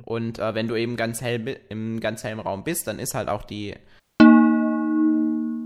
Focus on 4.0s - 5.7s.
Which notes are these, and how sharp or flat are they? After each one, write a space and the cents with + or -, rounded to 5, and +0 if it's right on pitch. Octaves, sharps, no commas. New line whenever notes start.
A#3 +0 D#4 +0